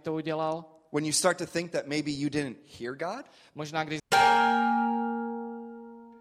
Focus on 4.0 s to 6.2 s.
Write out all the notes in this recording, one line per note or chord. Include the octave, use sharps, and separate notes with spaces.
A#3 A#4 G5 G#5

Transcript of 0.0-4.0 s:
to udělal, when you start to think that maybe you didn't hear God, možná když